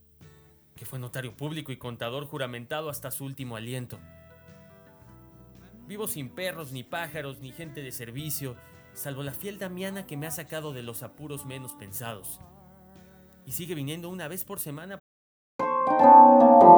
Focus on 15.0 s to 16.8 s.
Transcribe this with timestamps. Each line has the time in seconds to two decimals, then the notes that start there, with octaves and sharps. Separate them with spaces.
15.59 C5 C#6
15.87 D#4 G5
15.99 B3 C#4 A5
16.40 A#3 A5
16.60 E3 F3 G3 A3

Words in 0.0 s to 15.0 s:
que fue notario público y contador juramentado hasta su último aliento. Vivo sin perros, ni pájaros, ni gente de servicio, salvo la fiel Damiana que me ha sacado de los apuros menos pensados. Y sigue viniendo una vez por semana